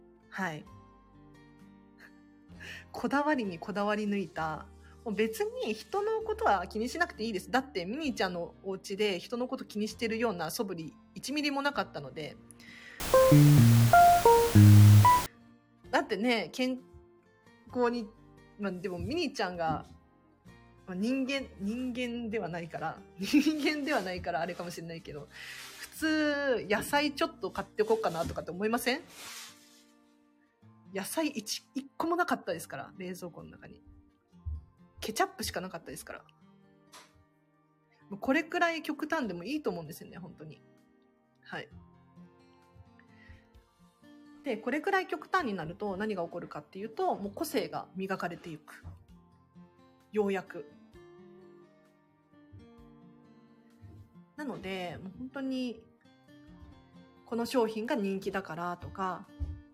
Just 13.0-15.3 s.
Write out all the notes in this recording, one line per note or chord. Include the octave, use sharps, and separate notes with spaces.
C5
D3
A#2
F5
A#4
G#2
B5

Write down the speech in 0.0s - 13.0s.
はい。こだわりにこだわり抜いた、もう別に人のことは気にしなくていいです。だってミニーちゃんのお家で人のこと気にしてるような素振り1ミリもなかったので、